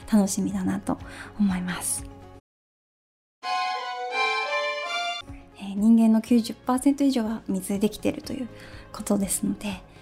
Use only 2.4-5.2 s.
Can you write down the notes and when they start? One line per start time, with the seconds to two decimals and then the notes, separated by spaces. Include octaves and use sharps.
3.44 F#5 G#5 C6
3.77 B4 F#5
4.11 A4 G5 G#5 C6
4.46 D5 C6
4.85 F5 D6 F6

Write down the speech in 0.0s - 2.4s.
楽しみだなと思います。